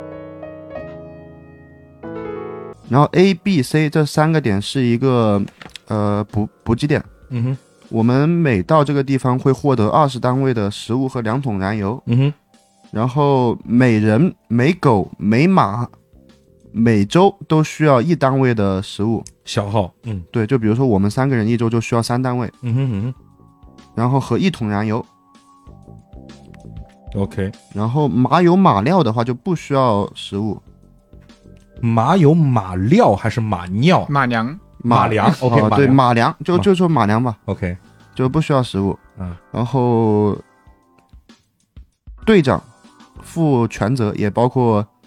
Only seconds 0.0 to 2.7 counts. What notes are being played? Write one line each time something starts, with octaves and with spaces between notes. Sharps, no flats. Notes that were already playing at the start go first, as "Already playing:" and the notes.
Already playing: F#2 D#3 A4 B4 C#5 D#5
C#5
D#5
C#5
E2 C#3 E3 D#5
A2 E3 B4
A4
G#4
F#4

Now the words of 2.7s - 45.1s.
然后 A、B、C 这三个点是一个 呃补补给点，嗯哼，我们每到这个地方会获得二十单位的食物和两桶燃油，嗯哼，然后每人、每狗、每马每周都需要一单位的食物。消耗，嗯。对，就比如说我们三个人一周就需要三单位，嗯哼嗯哼。然后和一桶燃油。，OK，然后马有马料的话就不需要食物，马有马料还是马尿？马娘马良，OK，哦对，马良。就就说马良吧，，OK，就不需要食物。嗯，然后队长负全责，也包括